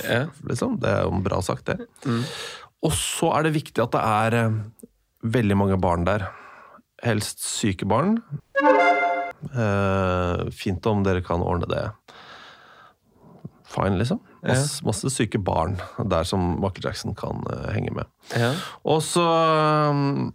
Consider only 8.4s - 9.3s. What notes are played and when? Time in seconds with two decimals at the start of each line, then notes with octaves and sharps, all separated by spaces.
8.57 C#5
8.62 D4
8.67 C5
8.73 G#4
8.78 F5